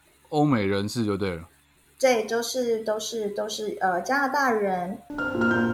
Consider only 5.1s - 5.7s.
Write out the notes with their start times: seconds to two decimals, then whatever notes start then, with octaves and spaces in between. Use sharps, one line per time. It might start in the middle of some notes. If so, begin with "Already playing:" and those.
Already playing: D4
5.18 C4 F6
5.34 A#2
5.41 F6
5.51 A#2 G6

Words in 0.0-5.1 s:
欧美人士，就对了。对，都是都是都是呃加拿大人。